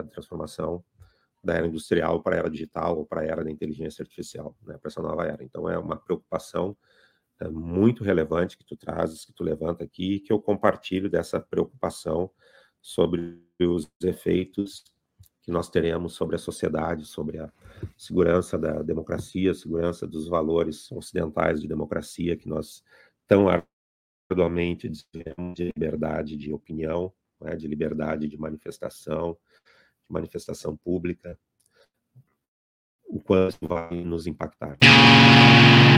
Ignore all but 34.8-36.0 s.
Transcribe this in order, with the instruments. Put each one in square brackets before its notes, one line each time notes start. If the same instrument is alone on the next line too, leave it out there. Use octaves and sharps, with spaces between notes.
[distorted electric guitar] A#2 C#3